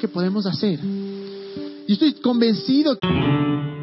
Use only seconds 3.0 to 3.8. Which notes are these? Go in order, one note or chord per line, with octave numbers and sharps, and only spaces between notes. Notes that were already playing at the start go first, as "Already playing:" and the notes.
F#3
E2
C#3
D3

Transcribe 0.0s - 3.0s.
que podemos hacer. Yo estoy convencido